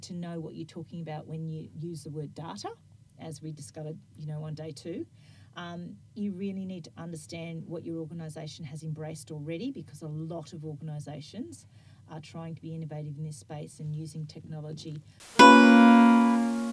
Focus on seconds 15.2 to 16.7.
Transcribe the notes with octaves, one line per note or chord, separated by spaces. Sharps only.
A#3 C#4 F4 B4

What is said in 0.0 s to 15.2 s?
to know what you're talking about when you use the word data as we discovered, you know, on day two. Um, you really need to understand what your organisation has embraced already because a lot of organisations are trying to be innovative in this space and using technology